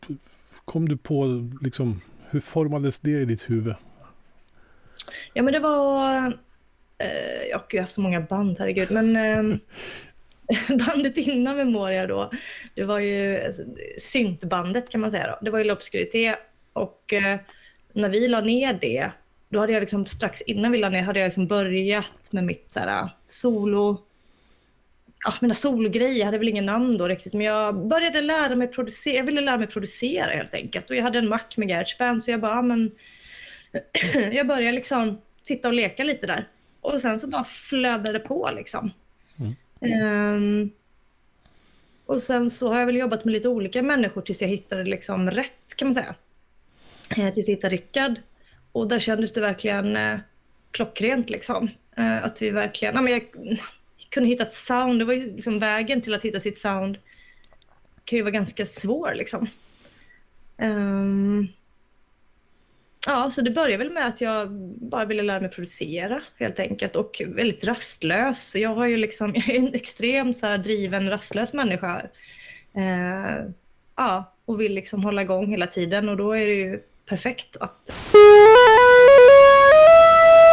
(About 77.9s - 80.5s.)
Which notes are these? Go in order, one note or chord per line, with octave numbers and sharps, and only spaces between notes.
G#4
A4
B4
A4
B4
C#5
B4
C#5
D#5
E5